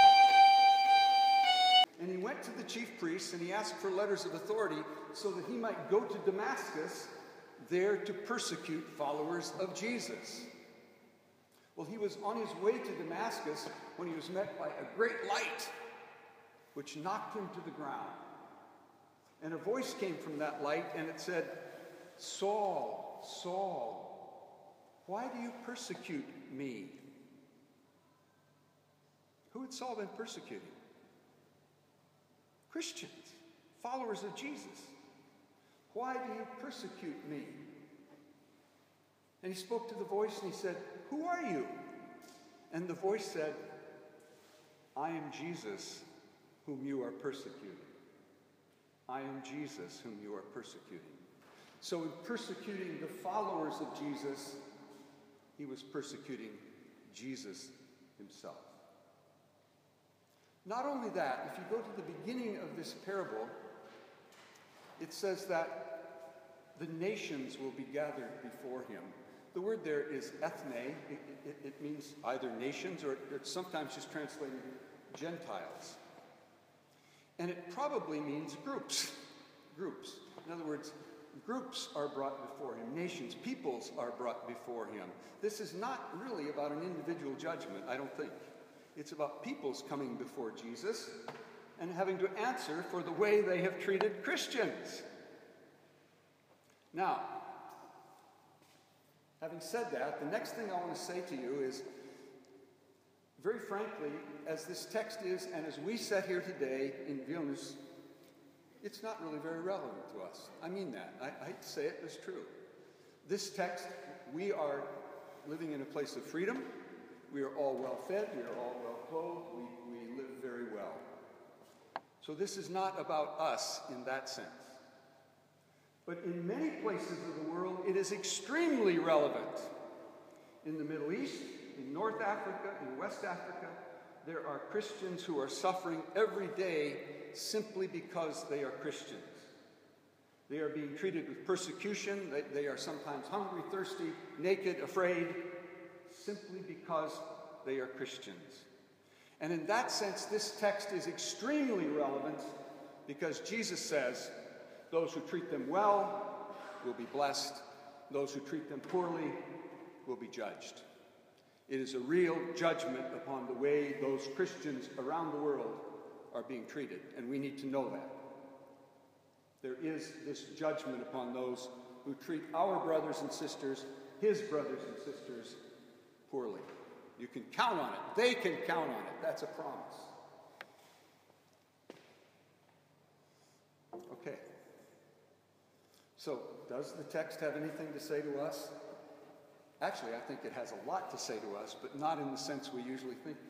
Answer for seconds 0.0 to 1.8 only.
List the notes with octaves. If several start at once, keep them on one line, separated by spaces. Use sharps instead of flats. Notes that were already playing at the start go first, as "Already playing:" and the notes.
Already playing: G5
G5
G5
F#5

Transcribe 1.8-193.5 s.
And he went to the chief priests and he asked for letters of authority so that he might go to Damascus there to persecute followers of Jesus. Well, he was on his way to Damascus when he was met by a great light, which knocked him to the ground. And a voice came from that light and it said, Saul, Saul, why do you persecute me? Who had Saul been persecuting? Christians, followers of Jesus. Why do you persecute me? And he spoke to the voice and he said, Who are you? And the voice said, I am Jesus whom you are persecuting. I am Jesus whom you are persecuting. So, in persecuting the followers of Jesus, he was persecuting Jesus himself. Not only that, if you go to the beginning of this parable, it says that the nations will be gathered before him. The word there is ethne. It, it, it means either nations or it's sometimes just translated Gentiles. And it probably means groups. groups. In other words, groups are brought before him, nations, peoples are brought before him. This is not really about an individual judgment, I don't think. It's about peoples coming before Jesus and having to answer for the way they have treated Christians. Now, having said that, the next thing I want to say to you is very frankly, as this text is, and as we sit here today in Vilnius, it's not really very relevant to us. I mean that. I, I say it, it's true. This text, we are living in a place of freedom. We are all well fed. We are all well clothed. We, we live very well. So this is not about us in that sense. But in many places of the world, it is extremely relevant. In the Middle East, in North Africa, in West Africa, there are Christians who are suffering every day simply because they are Christians. They are being treated with persecution. They, they are sometimes hungry, thirsty, naked, afraid, simply because they are Christians. And in that sense, this text is extremely relevant because Jesus says, Those who treat them well will be blessed, those who treat them poorly will be judged. It is a real judgment upon the way those Christians around the world are being treated, and we need to know that. There is this judgment upon those who treat our brothers and sisters, his brothers and sisters, poorly. You can count on it. They can count on it. That's a promise. Okay. So, does the text have anything to say to us? Actually, I think it has a lot to say to us, but not in the sense we usually think